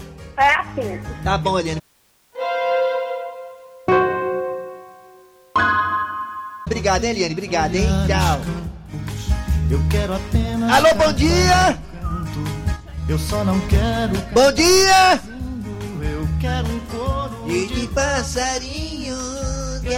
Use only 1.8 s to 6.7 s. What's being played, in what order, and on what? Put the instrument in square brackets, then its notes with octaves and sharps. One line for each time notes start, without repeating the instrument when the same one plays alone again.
[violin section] B4 C5 F5
[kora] F#4 C5
[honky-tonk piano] C6 D#6 F#6 G#6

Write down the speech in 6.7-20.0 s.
Obrigado, hein, Eliane? Obrigado, hein? Tchau. Eu quero apenas. Alô, bom dia! Eu só não quero Bom dia! Eu quero um coro E de passarinho.